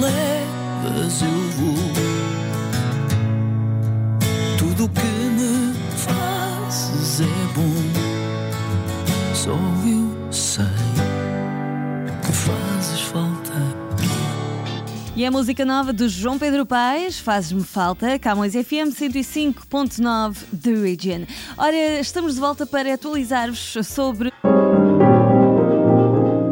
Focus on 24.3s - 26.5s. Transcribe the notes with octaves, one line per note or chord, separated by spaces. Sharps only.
G3 C4 D#4 G#4 C#5
G2 D#3 G3
A#2 G3 C4 G4 C#5
G3 C4 D#4
F3 A#3 D#4 G4 A#4
A#2 F3 C4 G4 A#4
C#3 F3 C4 D#4 G#4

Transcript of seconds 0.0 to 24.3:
levas, eu vou. E a música nova do João Pedro Paes, Fazes-me Falta, Camões FM 105.9 The Region. Ora, estamos de volta para atualizar-vos sobre